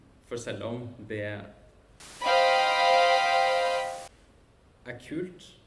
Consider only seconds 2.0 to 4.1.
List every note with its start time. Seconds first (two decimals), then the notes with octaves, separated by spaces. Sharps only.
2.23 C5 D#5 F5 G5 B5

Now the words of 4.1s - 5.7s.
er kult,